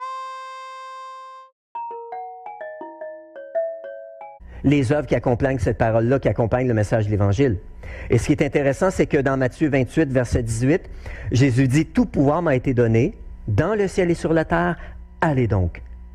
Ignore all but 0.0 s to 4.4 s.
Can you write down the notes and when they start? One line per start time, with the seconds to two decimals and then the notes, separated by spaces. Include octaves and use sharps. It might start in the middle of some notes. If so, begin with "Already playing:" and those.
0.01 C5
1.75 A#5
1.91 A#4
2.12 F#5
2.46 G#5
2.61 D#5
2.81 E4
3.01 D#5
3.36 C#5
3.55 E5
3.84 C#5
4.21 G#5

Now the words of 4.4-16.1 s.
Les œuvres qui accompagnent cette parole-là, qui accompagnent le message de l'Évangile. Et ce qui est intéressant, c'est que dans Matthieu 28, verset 18, Jésus dit, Tout pouvoir m'a été donné dans le ciel et sur la terre, allez donc,